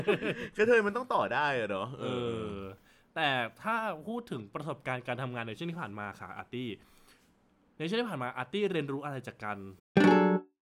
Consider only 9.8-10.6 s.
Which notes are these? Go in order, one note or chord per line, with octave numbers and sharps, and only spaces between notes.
F#3 G3 D4 G#4 A4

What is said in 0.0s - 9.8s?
กระเทยมันต้องต่อได้อะเนาะเออแต่ถ้าพูดถึงประสบการณ์การทำงานในช่วงที่ผ่านมาค่ะอาร์ตี้ในช่วงที่ผ่านมาอาร์ตี้เรียนรู้อะไรจากการ